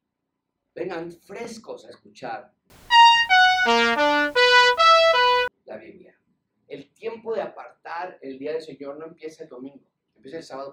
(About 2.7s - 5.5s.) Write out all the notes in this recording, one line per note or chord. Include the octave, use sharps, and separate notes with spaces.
A#5
F#5
A#3
D4
B4
E5
B4